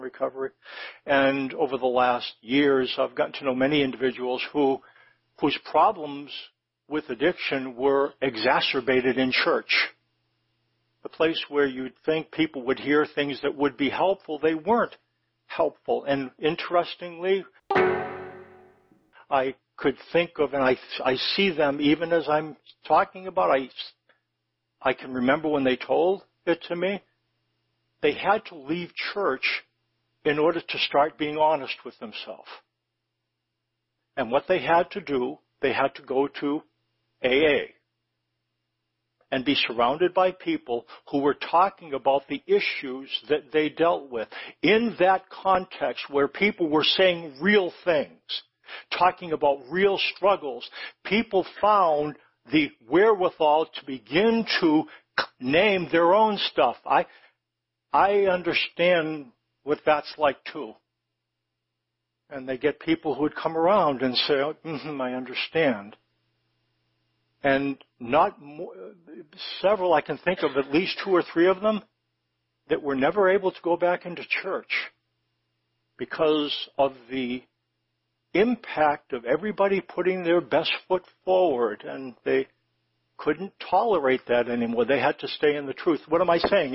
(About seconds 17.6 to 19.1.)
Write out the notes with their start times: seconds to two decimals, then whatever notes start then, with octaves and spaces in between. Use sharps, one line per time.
17.70 G4
17.75 F#2 C#3 F#3 A3 F#4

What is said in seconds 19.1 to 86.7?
I could think of, and I, I see them even as I'm talking about, I, I can remember when they told it to me, they had to leave church in order to start being honest with themselves. And what they had to do, they had to go to AA and be surrounded by people who were talking about the issues that they dealt with. In that context where people were saying real things, talking about real struggles, people found the wherewithal to begin to name their own stuff. I, I understand what that's like too. And they get people who would come around and say, oh, mm-hmm, I understand. And not more, several, I can think of at least two or three of them that were never able to go back into church because of the impact of everybody putting their best foot forward and they couldn't tolerate that anymore. They had to stay in the truth. What am I saying?